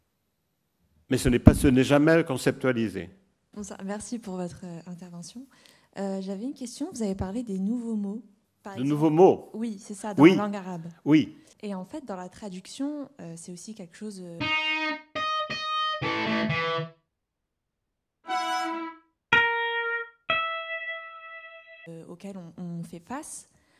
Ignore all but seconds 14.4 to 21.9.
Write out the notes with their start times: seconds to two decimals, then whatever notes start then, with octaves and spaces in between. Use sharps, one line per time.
14.41 D#4
15.16 D#5
15.50 D#5
16.02 E3 A4
16.26 E3 A3
16.49 E3
18.29 E4 F#5
19.33 A#4
20.30 E5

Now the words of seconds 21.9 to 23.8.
auquel on, fait face.